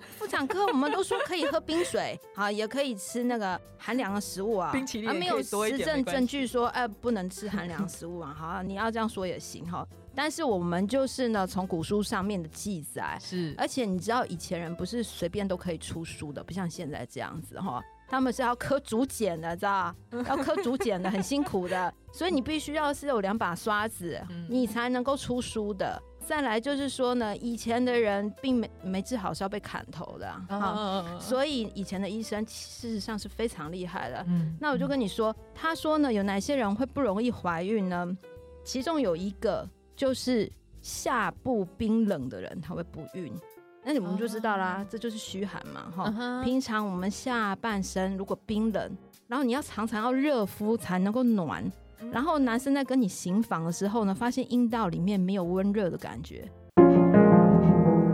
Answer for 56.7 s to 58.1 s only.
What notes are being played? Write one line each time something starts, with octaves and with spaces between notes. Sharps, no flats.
A#1 C#4 F4
A#1
A#2 G#3
F3
E1
F3
E2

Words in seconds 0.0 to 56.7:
妇产科我们都说可以喝冰水，好，也可以吃那个寒凉的食物啊。冰淇淋啊，没有实证证据说，哎、不能吃寒凉食物啊。好啊，你要这样说也行哈。但是我们就是呢，从古书上面的记载，是，而且你知道以前人不是随便都可以出书的，不像现在这样子哈。他们是要刻竹简的，知道吧？要刻竹简的，很辛苦的， 所以你必须要是有两把刷子，嗯你才能够出书的。再来就是说呢，以前的人并没没治好是要被砍头的哈、啊所以以前的医生事实上是非常厉害的。嗯那我就跟你说，他说呢，有哪些人会不容易怀孕呢？其中有一个就是下部冰冷的人，他会不孕。那你们就知道啦，这就是虚寒嘛，哈、平常我们下半身如果冰冷，然后你要常常要热敷才能够暖。嗯然后男生在跟你行房的时候呢，发现阴道里面没有温热的感觉，